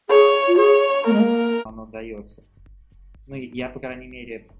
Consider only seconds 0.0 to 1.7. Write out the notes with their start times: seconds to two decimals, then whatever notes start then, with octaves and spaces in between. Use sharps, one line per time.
0.09 G#4 C#5
0.48 F4
0.58 G#4 C#5
1.06 A#3 A#4
1.13 G#3
1.20 A#3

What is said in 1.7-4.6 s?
оно дается. Ну, я, по крайней мере,